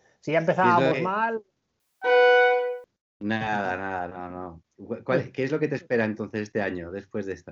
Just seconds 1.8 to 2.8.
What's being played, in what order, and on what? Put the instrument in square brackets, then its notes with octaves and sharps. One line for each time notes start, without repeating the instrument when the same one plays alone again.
[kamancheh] B4 [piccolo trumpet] F#5